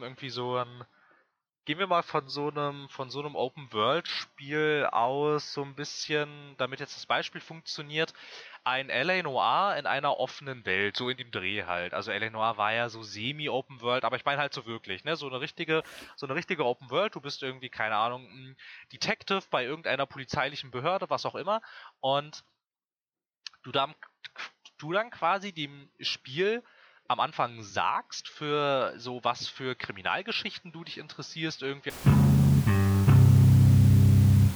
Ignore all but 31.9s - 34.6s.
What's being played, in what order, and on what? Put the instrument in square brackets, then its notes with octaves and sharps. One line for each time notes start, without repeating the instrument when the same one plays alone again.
[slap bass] F2 C#3 G#3 A#3
G2
D2 G2 C3